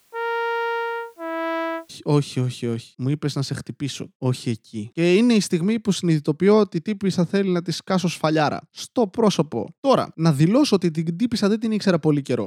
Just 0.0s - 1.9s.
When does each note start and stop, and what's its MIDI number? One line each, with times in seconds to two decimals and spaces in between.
0.15 1.08 70
1.19 1.78 64